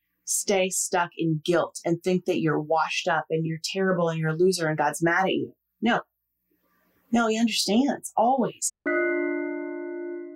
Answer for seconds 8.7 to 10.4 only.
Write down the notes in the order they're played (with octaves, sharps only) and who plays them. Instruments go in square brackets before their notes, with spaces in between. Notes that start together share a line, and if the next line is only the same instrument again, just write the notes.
[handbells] D4 F4 D#5 F#6 B6 C7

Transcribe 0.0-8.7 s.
stay stuck in guilt and think that you're washed up and you're terrible and you're a loser and God's mad at you. No. No, he understands always.